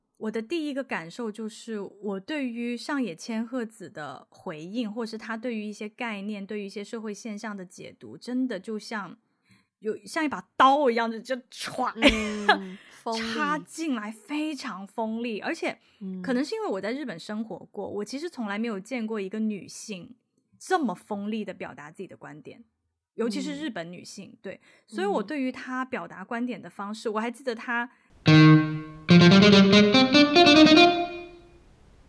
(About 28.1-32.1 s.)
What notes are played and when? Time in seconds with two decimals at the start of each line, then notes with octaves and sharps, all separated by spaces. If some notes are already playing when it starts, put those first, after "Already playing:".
28.28 D#3
29.10 F3
29.21 F3
29.31 G3
29.42 G#3
29.52 G3
29.73 G#3
29.94 C4
30.14 D4
30.36 F4
30.46 D4
30.56 D#4
30.66 D#4
30.77 F4